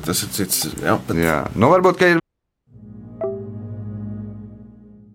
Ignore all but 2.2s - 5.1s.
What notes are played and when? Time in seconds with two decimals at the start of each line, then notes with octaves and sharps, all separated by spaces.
2.72 A#1 G#2 G#3
3.21 G4 E5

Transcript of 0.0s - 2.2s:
tas ir cits. Jā, bet Jā, nu varbūt ir